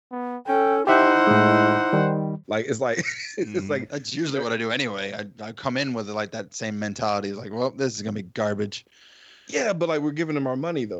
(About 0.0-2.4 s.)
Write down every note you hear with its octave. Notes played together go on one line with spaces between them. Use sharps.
B3
C#4 A4 G5
D#4 E4 G4 C5 E5 F#5
A2 G#3
D#3 G3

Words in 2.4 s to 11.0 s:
Like it's like it's mm-hmm. like That's usually what I do anyway. I, I come in with like that same mentality. It's like, well, this is gonna be garbage. Yeah, but like we're giving them our money though.